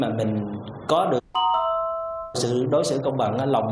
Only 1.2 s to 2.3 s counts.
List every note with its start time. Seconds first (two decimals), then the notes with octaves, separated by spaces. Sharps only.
1.34 F#5 A#5 C6 D#6 F#7
1.54 E5 C6 E6